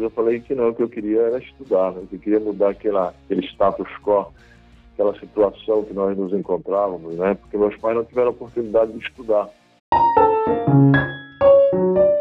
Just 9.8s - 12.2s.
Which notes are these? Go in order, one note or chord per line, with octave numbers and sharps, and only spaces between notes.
A#5
A4
A#3
C#3
G#6
C#5
F#3
D5